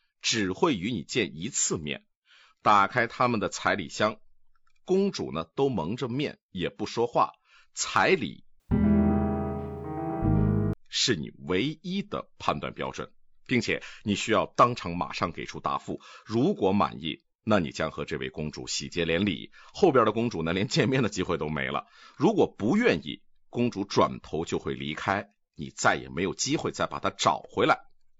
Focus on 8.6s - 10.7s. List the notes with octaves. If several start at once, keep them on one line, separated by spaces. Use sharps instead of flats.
E2 B2 G3 G#3
E3
D#3
C#3
D#3
E3
G3
G#1 G#2 D#3 A#3
G#3
E3